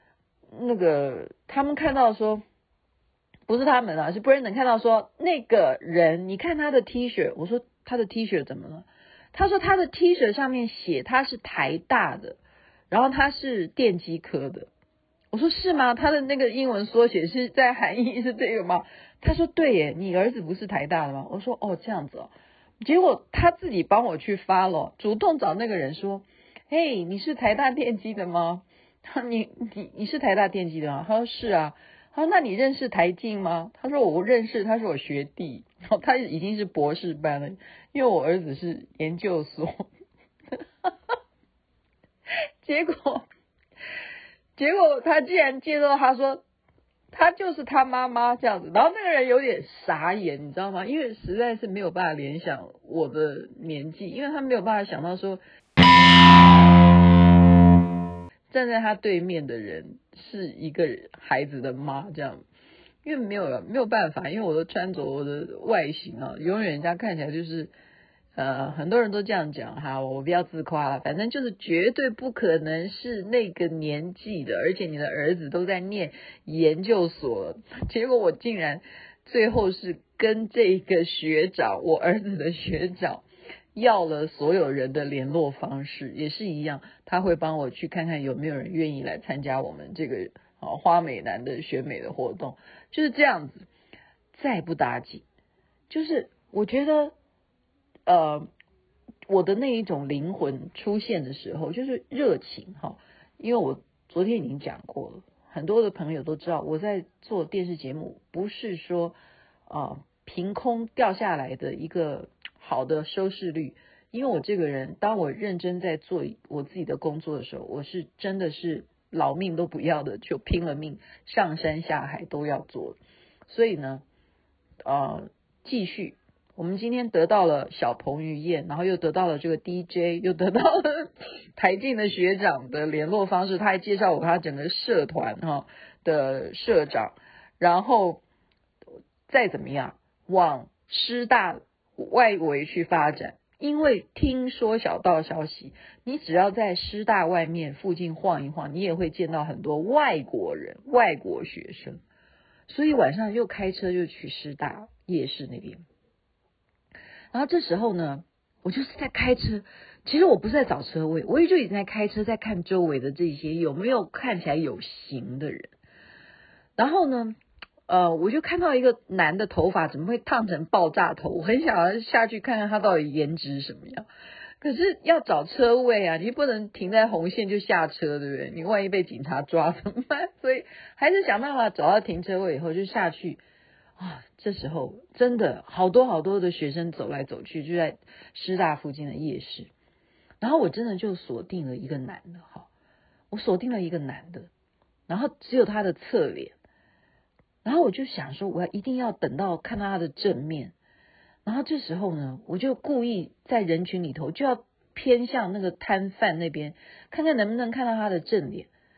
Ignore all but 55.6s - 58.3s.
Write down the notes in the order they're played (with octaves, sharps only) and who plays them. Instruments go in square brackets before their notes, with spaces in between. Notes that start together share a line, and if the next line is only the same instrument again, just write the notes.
[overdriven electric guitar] F2 B5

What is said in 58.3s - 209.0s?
站在他对面的人是一个孩子的妈这样。因为没有没有办法，因为我的穿着我的外形啊，永远人家看起来就是，呃，很多人都这样讲哈，我不要自夸了，反正就是绝对不可能是那个年纪的，而且你的儿子都在念研究所，结果我竟然最后是跟这个学长，我儿子的学长要了所有人的联络方式，也是一样，他会帮我去看看有没有人愿意来参加我们这个。啊，花美男的选美的活动就是这样子，再不打紧，就是我觉得，呃，我的那一种灵魂出现的时候，就是热情哈。因为我昨天已经讲过了，很多的朋友都知道，我在做电视节目，不是说啊、凭空掉下来的一个好的收视率。因为我这个人，当我认真在做我自己的工作的时候，我是真的是。老命都不要的，就拼了命上山下海都要做。所以呢，呃，继续，我们今天得到了小彭于晏，然后又得到了这个 DJ，又得到了 台静的学长的联络方式，他还介绍我他整个社团哈的社长，然后再怎么样往师大外围去发展。因为听说小道消息，你只要在师大外面附近晃一晃，你也会见到很多外国人、外国学生。所以晚上又开车就去师大夜市那边。然后这时候呢，我就是在开车，其实我不是在找车位，我也就已经在开车，在看周围的这些有没有看起来有型的人。然后呢，呃，我就看到一个男的头发怎么会烫成爆炸头？我很想要下去看看他到底颜值什么样。可是要找车位啊，你不能停在红线就下车，对不对？你万一被警察抓怎么办？所以还是想办法找到停车位以后就下去。啊，这时候真的好多好多的学生走来走去，就在师大附近的夜市。然后我真的就锁定了一个男的，哈，我锁定了一个男的，然后只有他的侧脸。然后我就想说，我要一定要等到看到他的正面。然后这时候呢，我就故意在人群里头就要偏向那个摊贩那边，看看能不能看到他的正脸。